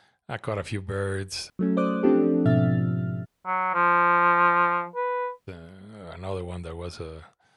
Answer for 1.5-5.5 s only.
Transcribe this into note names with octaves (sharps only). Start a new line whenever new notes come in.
F#3 A3 C#4
C5 D5 D6 D#6 F#6
F3 C4 D4 F4 G4 A4
G#2 B2 F3 E5 F6 A6
F#3
F3
B4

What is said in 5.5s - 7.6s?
Uh, another one that was a